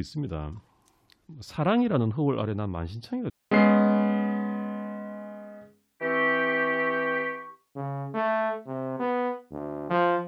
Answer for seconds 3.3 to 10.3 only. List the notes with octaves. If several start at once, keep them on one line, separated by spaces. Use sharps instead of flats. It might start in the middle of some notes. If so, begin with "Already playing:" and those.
G#3 B3 C#4 C7
E3 C4 G4 C#6
C#3
A3
C3
B3
D2
F3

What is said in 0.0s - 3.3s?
있습니다. 사랑이라는 허울 아래 난 만신창이가